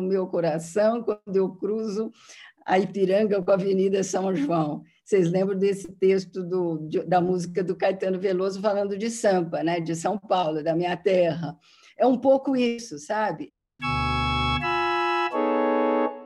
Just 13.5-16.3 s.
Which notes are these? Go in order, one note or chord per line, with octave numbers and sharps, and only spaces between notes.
D2 B2 G#5 C#6 E6 G#6
F4 G#5 B5 E6
B3 D#4 G#4 A4 C#5